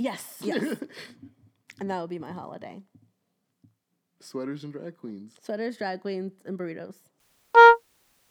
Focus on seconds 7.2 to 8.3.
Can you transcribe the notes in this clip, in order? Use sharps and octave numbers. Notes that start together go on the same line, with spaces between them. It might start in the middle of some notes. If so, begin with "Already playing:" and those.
A#4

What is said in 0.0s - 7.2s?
Yes, yes. and that would be my holiday. Sweaters and drag queens. Sweaters, drag queens, and burritos.